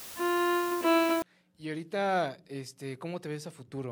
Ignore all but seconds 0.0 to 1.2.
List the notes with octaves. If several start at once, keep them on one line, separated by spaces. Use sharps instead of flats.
F4
E4